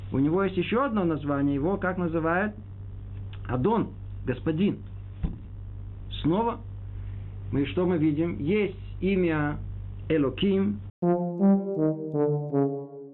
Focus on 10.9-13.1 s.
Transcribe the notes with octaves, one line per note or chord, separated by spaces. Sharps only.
F3
G3
D#3
D3
C#3